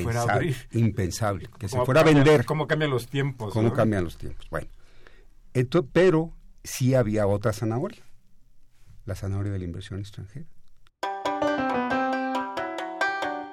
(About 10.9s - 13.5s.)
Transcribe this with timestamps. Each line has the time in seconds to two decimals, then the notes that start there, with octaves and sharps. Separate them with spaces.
11.03 G3
11.25 G3 D4
11.42 D4
11.47 G4
11.58 C4
11.69 B2 B3
11.90 C4 G4
12.13 G4
12.35 G3
12.57 F#3 E4
12.78 F#3
13.01 G4
13.22 F#3 D4